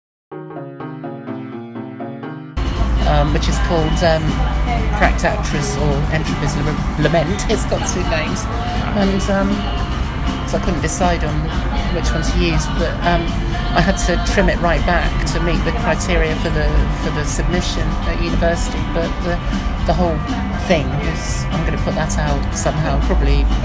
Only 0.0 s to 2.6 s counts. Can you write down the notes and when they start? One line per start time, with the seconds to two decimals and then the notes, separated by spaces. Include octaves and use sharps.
0.32 D#3 F#3
0.50 D#3
0.55 C#3 F3
0.80 C3 D#3
1.03 A#2 C#3
1.27 A2 C3
1.52 A#2
1.75 A2 C3
1.99 A#2 C#3
2.23 C3 D#3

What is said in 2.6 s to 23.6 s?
um, which is called um, Cracked Actress or Entropy's Lament. It's got two names, and um, so I couldn't decide on which one to use, but um, I had to trim it right back to meet the criteria for the for the submission at university. But the the whole thing is I'm going to put that out somehow, probably